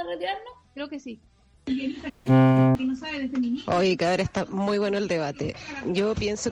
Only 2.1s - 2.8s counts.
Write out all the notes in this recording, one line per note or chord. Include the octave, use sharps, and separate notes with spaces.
C3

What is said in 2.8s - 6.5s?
Oye, cabrón, está muy bueno el debate. Yo pienso